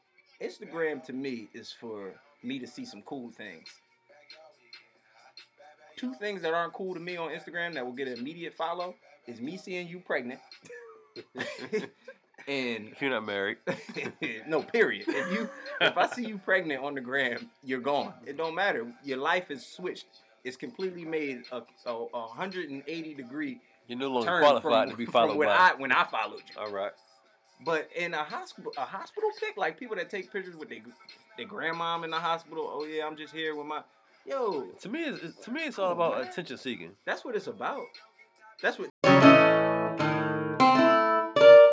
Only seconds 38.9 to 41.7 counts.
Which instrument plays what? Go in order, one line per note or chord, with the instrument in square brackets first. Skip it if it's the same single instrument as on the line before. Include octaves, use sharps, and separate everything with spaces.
[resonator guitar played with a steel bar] C#3 F#3 G3 C#5
A2 E3 A3 C#4 D#5
A2 D#3
C4
A3 E4
A#4 D5